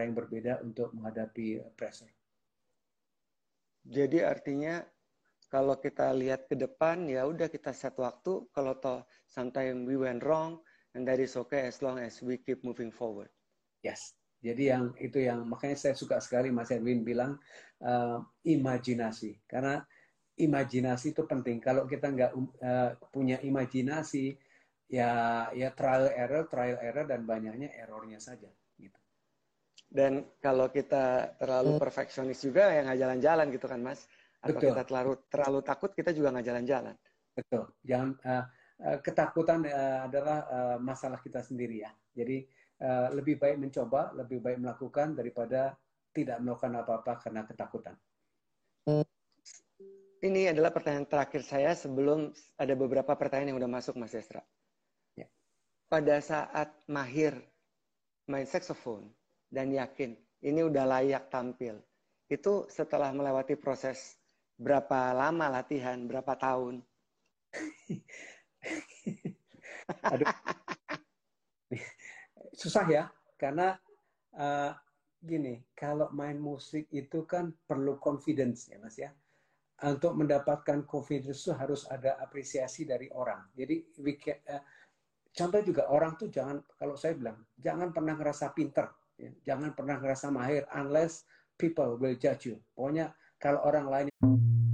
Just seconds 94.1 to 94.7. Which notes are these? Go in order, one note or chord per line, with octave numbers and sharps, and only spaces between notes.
A#2 C4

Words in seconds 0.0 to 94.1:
yang berbeda untuk menghadapi pressure. Jadi artinya kalau kita lihat ke depan ya udah kita set waktu. Kalau toh sometimes we went wrong and that is okay as long as we keep moving forward. Yes. Jadi yang itu yang makanya saya suka sekali Mas Erwin bilang uh, imajinasi. Karena imajinasi itu penting. Kalau kita nggak uh, punya imajinasi ya ya trial error trial error dan banyaknya errornya saja gitu. Dan kalau kita terlalu hmm. perfeksionis juga ya nggak jalan-jalan gitu kan Mas? Atau Betul. kita terlalu terlalu takut kita juga nggak jalan-jalan. Betul. Jangan uh, uh, ketakutan uh, adalah uh, masalah kita sendiri ya. Jadi uh, lebih baik mencoba, lebih baik melakukan daripada tidak melakukan apa-apa karena ketakutan. Ini adalah pertanyaan terakhir saya sebelum ada beberapa pertanyaan yang udah masuk Mas Estra. Pada saat mahir main saxophone dan yakin ini udah layak tampil, itu setelah melewati proses berapa lama latihan, berapa tahun? Susah ya karena uh, gini kalau main musik itu kan perlu confidence ya mas ya. Untuk mendapatkan confidence itu harus ada apresiasi dari orang. Jadi we can, uh, contoh juga orang tuh jangan kalau saya bilang jangan pernah ngerasa pinter ya. jangan pernah ngerasa mahir unless people will judge you pokoknya kalau orang lain